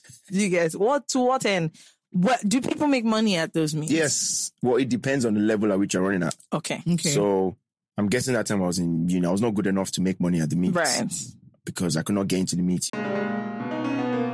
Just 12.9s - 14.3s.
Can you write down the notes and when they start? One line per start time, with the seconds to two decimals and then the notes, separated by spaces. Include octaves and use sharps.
12.93 A#2 G#3
13.05 G3
13.15 G#3
13.27 A#2
13.60 B2
13.71 D#4
13.84 C#4
13.93 B2
13.99 B3
14.13 A#3